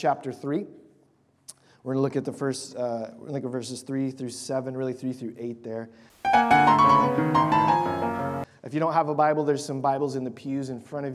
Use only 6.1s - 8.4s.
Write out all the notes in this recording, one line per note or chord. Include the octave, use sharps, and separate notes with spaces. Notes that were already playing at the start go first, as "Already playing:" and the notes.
G5
A#3 F#5 G#5
D3 F#5 G#5
A3 A#5 C6
B5 C#6
C#3
B5 C#6
B3
D#3
A1 A#5 C6
A2 A5 B5
F3 G#5 A#5
F#2
A#3
C#3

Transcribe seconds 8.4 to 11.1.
If you don't have a Bible, there's some Bibles in the pews in front of